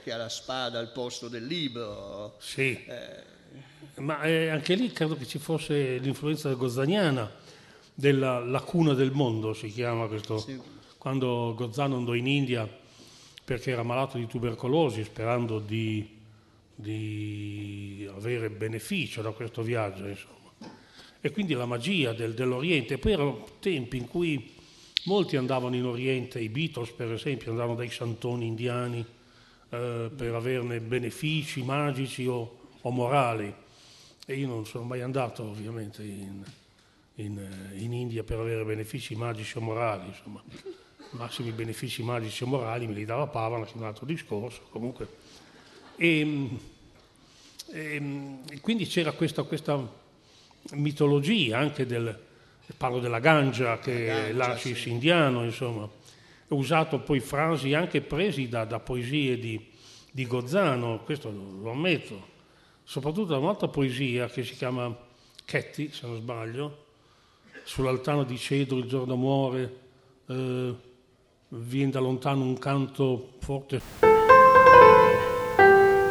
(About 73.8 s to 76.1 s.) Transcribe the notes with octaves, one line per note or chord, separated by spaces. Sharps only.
A4
C5
C5
C5
B4
A4
G4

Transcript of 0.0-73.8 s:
che ha la spada al posto del libro. Sì, eh, ma eh, anche lì credo che ci fosse l'influenza gozzaniana della lacuna del mondo, si chiama questo, sì. quando Gozzano andò in India perché era malato di tubercolosi, sperando di di avere beneficio da questo viaggio, insomma. E quindi la magia del, dell'Oriente. Poi erano tempi in cui molti andavano in Oriente, i Beatles per esempio, andavano dai santoni indiani eh, per averne benefici magici o, o, morali. E io non sono mai andato ovviamente in, in, in India per avere benefici magici o morali, insomma. Massimi benefici magici o morali me li dava Pavana, che è un altro discorso. Comunque e, e quindi c'era questa, questa, mitologia anche del, parlo della ganja che è l'ascis sì. indiano, insomma. Ho usato poi frasi anche presi da, da poesie di, di, Gozzano, questo lo ammetto, soprattutto da un'altra poesia che si chiama Chetti, se non sbaglio, sull'altano di cedro il giorno muore, eh, viene da lontano un canto forte e